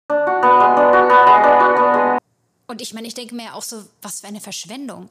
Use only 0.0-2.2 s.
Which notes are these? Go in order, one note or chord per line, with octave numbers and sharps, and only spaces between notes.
D4
F#4
B3
G#3
D4
F#4
B3
G#3
D4
F#4
B3
G#3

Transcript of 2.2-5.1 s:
Und ich meine, ich denke mir ja auch so, was für eine Verschwendung.